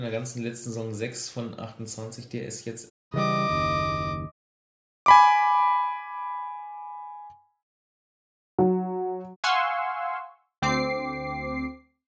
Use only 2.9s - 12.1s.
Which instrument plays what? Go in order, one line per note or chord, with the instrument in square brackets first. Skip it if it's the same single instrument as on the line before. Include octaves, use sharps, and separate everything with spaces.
[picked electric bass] C#3 E3 G3 [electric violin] D#5 D6
[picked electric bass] F#1 D#2
[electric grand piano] G#5 B5 D6
[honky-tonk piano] F#3
[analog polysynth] F5 F#5 G#5 C6 C#6 E6
D2 C4 D6 C7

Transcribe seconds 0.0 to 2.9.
der ganzen letzten Saison sechs von 28. Der ist jetzt